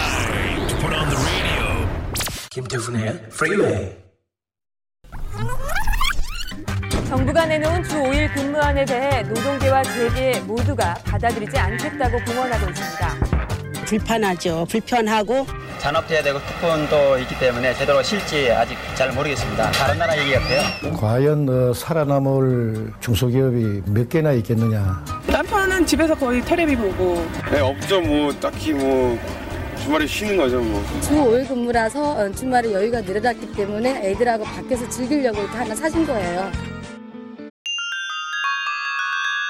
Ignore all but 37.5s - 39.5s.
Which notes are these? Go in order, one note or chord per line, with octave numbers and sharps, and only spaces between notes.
F7
F6
G6
D#6
G#6
C#6
D6
G#6
F#6
G6
G#6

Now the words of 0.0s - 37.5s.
김태훈의 프리웨이 정부가 내놓은 주 5일 근무안에 대해 노동계와 재계 모두가 받아들이지 않겠다고 공언하고 있습니다. 불편하죠. 불편하고 잔업돼야 되고 특권도 있기 때문에 제대로 실지 아직 잘 모르겠습니다. 다른 나라 얘기 같아요. 과연 어, 살아남을 중소기업이 몇 개나 있겠느냐. 남편은 집에서 거의 테레비 보고. 네, 없죠. 뭐 딱히 뭐 주말에 쉬는 거죠. 뭐. 주 5일 근무라서 어, 주말에 여유가 늘어났기 때문에 애들하고 밖에서 즐기려고 하나 사준 거예요.